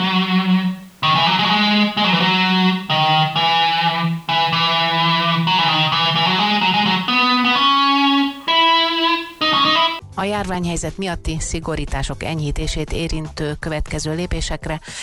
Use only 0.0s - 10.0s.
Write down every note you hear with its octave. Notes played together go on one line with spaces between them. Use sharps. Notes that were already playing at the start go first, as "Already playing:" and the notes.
Already playing: F#3
D#3
E3
F#3
G#3
F#3
G#3
G#3
F#3
E3
F#3
D#3
E3
E3
E3
F#3
E3
D#3
E3
E3
F#3
G#3
F#3
G#3
F#3
B3
B3
C#4
E4
D#4
C#4
D#4
E4